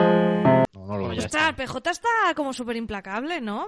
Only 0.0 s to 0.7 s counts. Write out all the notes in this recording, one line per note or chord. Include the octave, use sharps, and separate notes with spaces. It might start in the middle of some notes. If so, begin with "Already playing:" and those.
Already playing: F3 G#3
C3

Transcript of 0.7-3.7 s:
No, no lo Pues Está, el PJ está como súper implacable, ¿no?